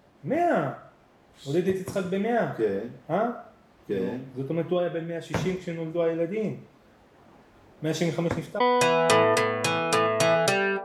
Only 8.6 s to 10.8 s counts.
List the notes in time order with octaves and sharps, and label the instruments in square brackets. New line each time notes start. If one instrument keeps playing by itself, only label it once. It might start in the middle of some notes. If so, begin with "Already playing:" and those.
Already playing: [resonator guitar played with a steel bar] B3
[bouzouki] E3
A2
A2
E3
A2
E3
G3